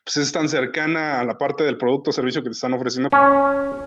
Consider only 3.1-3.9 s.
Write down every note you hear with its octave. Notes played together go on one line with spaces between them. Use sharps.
C#4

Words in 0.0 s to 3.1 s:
pues, es tan cercana a la parte del producto o servicio que te están ofreciendo